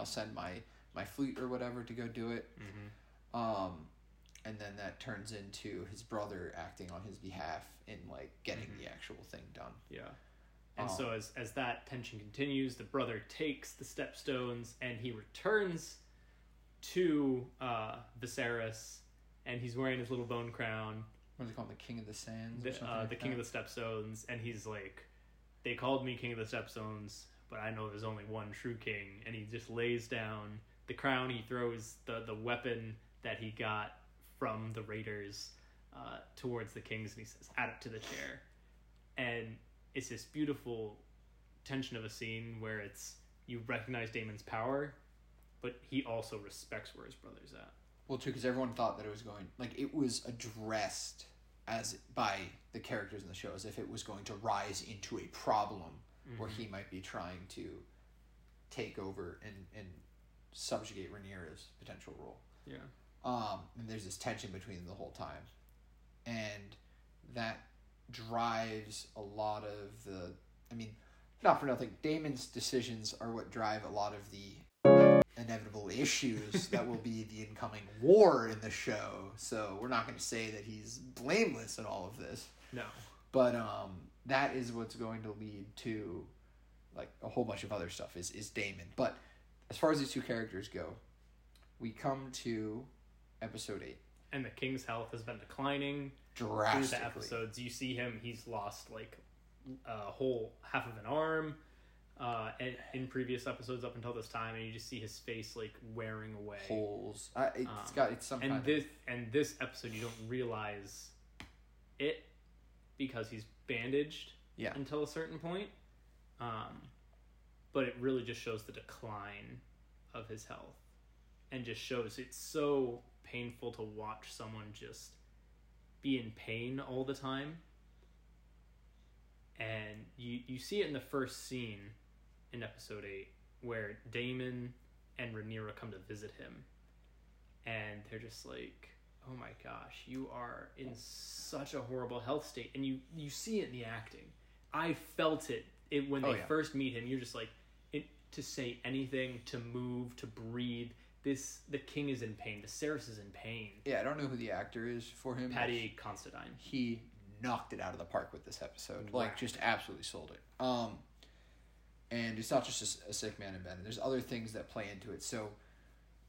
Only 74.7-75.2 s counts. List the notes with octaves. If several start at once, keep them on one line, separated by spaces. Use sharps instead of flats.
C#3 F3 G#3 C#4 F4 C#5
D5